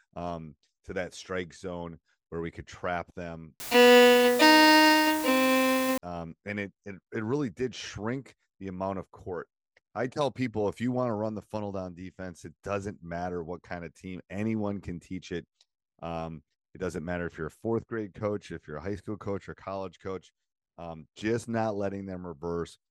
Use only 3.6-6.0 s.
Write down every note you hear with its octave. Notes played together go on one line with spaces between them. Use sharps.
B3
D#4
C4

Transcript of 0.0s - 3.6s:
um, to that strike zone where we could trap them.